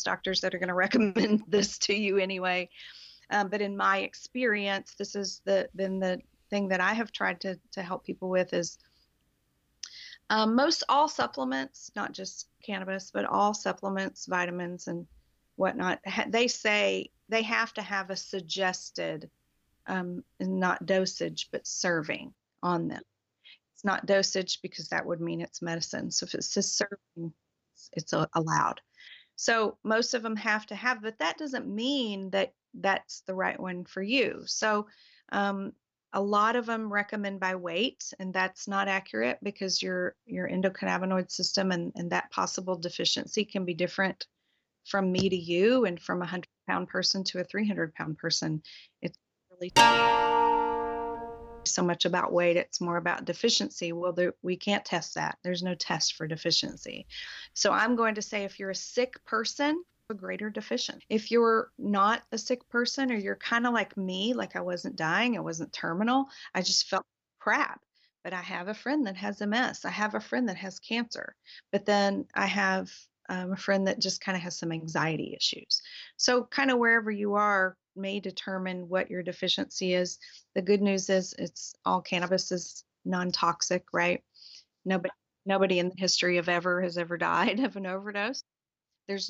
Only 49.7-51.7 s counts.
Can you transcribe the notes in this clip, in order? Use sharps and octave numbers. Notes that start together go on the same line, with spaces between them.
A#3 D4 A#4